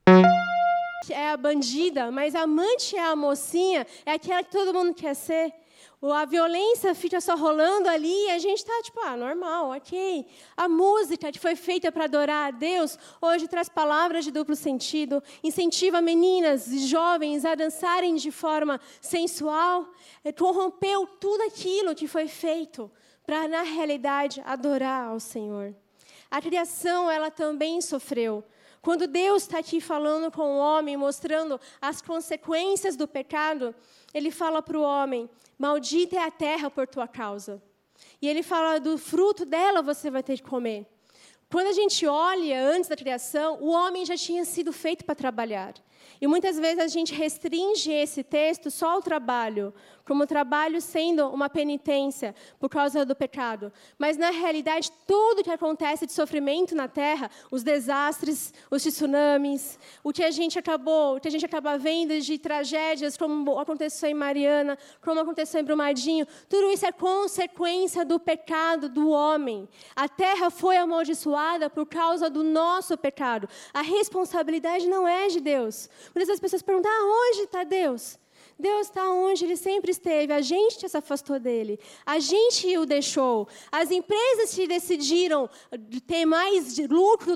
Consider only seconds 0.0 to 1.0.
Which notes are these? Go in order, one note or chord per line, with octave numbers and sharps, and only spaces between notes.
F#3
F5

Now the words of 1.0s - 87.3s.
é a bandida, mas a amante é a mocinha, é aquela que todo mundo quer ser. A violência fica só rolando ali e a gente está tipo, ah, normal, ok. A música que foi feita para adorar a Deus, hoje traz palavras de duplo sentido, incentiva meninas e jovens a dançarem de forma sensual, é, corrompeu tudo aquilo que foi feito para, na realidade, adorar ao Senhor. A criação, ela também sofreu. Quando Deus está aqui falando com o homem, mostrando as consequências do pecado, ele fala para o homem: Maldita é a terra por tua causa. E ele fala: Do fruto dela você vai ter que comer. Quando a gente olha antes da criação, o homem já tinha sido feito para trabalhar. E muitas vezes a gente restringe esse texto só ao trabalho, como o trabalho sendo uma penitência por causa do pecado. Mas na realidade, tudo que acontece de sofrimento na terra, os desastres, os tsunamis, o que a gente acabou, o que a gente acaba vendo de tragédias, como aconteceu em Mariana, como aconteceu em Brumadinho, tudo isso é consequência do pecado do homem. A terra foi amaldiçoada por causa do nosso pecado. A responsabilidade não é de Deus. Muitas vezes as pessoas perguntam: ah, onde está Deus? Deus está onde Ele sempre esteve. A gente se afastou dele. A gente o deixou. As empresas que decidiram ter mais lucro